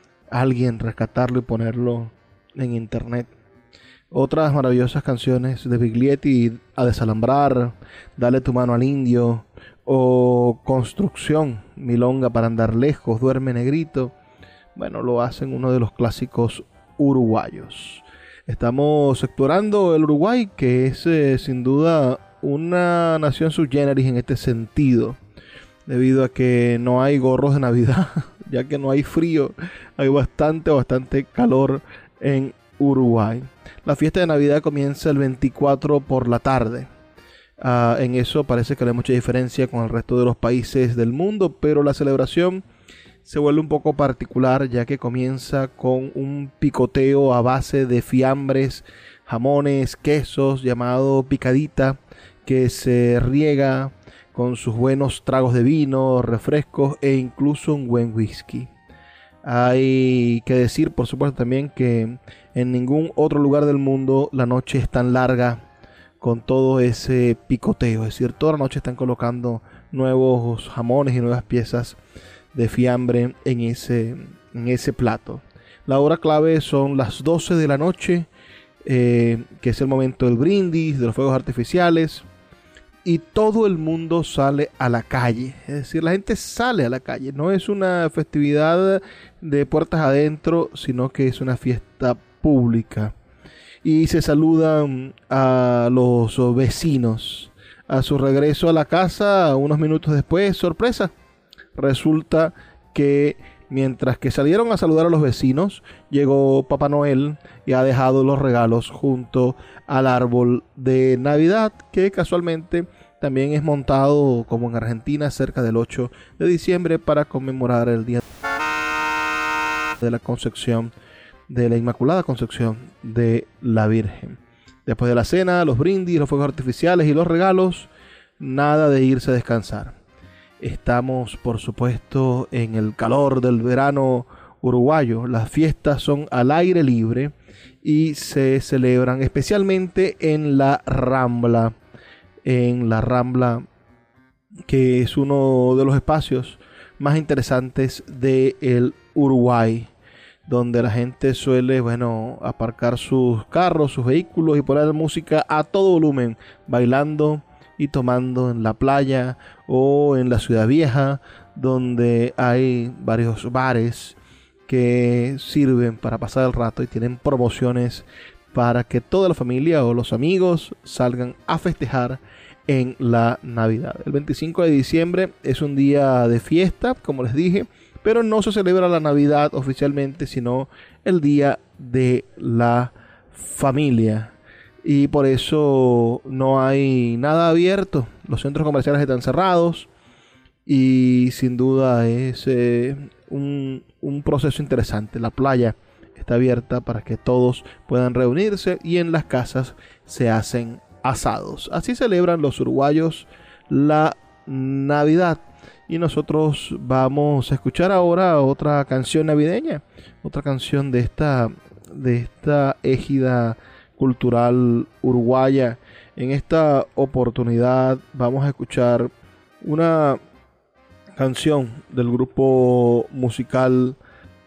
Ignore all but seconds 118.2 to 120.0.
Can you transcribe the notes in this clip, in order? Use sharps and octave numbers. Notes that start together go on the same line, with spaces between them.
C#4 A4 F5 F#5
D#4 A#4 F#5 C6 D#6 E6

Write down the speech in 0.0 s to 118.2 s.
alguien rescatarlo y ponerlo en internet. Otras maravillosas canciones de Biglietti, A desalambrar, Dale tu mano al indio, o Construcción, Milonga para andar lejos, Duerme negrito. Bueno, lo hacen uno de los clásicos uruguayos. Estamos explorando el Uruguay, que es eh, sin duda una nación subgeneris en este sentido, debido a que no hay gorros de Navidad, ya que no hay frío, hay bastante, bastante calor en Uruguay. La fiesta de Navidad comienza el 24 por la tarde. Ah, en eso parece que no hay mucha diferencia con el resto de los países del mundo, pero la celebración se vuelve un poco particular ya que comienza con un picoteo a base de fiambres, jamones, quesos llamado picadita que se riega con sus buenos tragos de vino, refrescos e incluso un buen whisky. Hay que decir, por supuesto, también que en ningún otro lugar del mundo la noche es tan larga con todo ese picoteo. Es decir, toda la noche están colocando nuevos jamones y nuevas piezas de fiambre en ese, en ese plato. La hora clave son las 12 de la noche, eh, que es el momento del brindis, de los fuegos artificiales, y todo el mundo sale a la calle. Es decir, la gente sale a la calle. No es una festividad de puertas adentro, sino que es una fiesta pública. Y se saludan a los vecinos. A su regreso a la casa, unos minutos después, sorpresa. Resulta que mientras que salieron a saludar a los vecinos, llegó Papá Noel y ha dejado los regalos junto al árbol de Navidad que casualmente también es montado como en Argentina cerca del 8 de diciembre para conmemorar el día